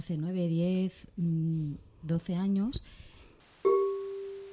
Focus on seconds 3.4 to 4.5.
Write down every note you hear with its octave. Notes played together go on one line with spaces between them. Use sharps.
G4